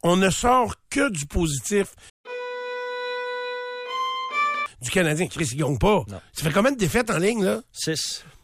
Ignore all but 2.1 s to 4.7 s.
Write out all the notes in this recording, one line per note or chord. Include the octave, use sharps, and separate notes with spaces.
B4
C6
D5